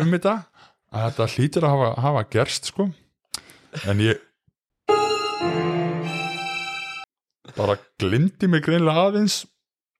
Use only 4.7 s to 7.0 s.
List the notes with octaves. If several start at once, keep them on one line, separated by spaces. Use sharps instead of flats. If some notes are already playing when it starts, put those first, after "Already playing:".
G#4 E6 F6
D3 E3 F3 F4
G5 E6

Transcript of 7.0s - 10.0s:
bara glemdi mig greinlega aðeins